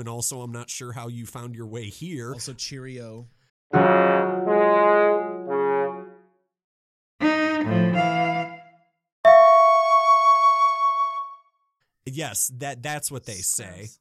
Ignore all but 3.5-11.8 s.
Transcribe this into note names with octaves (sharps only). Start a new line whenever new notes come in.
G#2 C#3 F#3 F4 F#4
G#3
C#3
D#4
A2 F3
E3 F5
E5 F5 C#6